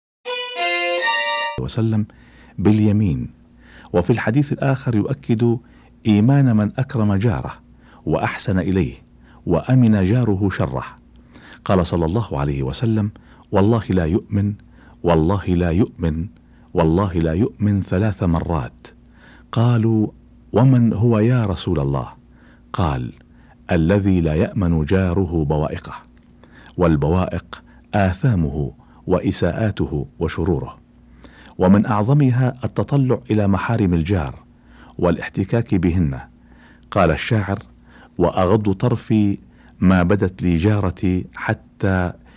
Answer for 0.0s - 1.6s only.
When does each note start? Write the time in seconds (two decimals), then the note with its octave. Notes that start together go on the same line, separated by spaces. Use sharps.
0.24 B4
0.56 F4 C5
0.99 D5 A#5 A#6 B6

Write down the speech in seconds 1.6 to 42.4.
وسلم باليمين. وفي الحديث الآخر يؤكد إيمان من أكرم جاره وأحسن إليه وأمن جاره شره. قال صلى الله عليه وسلم والله لا يؤمن والله لا يؤمن والله لا يؤمن ثلاث مرات. قالوا ومن هو يا رسول الله؟ قال الذي لا يأمن جاره بوائقه والبوائق آثامه وإساءاته وشروره. ومن أعظمها التطلع إلى محارم الجار والاحتكاك بهن. قال الشاعر وأغض طرفي ما بدت لي جارتي حتى